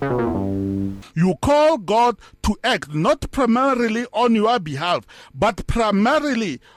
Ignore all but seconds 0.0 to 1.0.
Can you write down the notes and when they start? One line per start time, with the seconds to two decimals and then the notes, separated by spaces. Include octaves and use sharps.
0.02 C#3
0.10 B2
0.18 A#2
0.26 E2
0.35 G2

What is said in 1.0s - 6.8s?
You call god to act not primarily on your behalf but primarily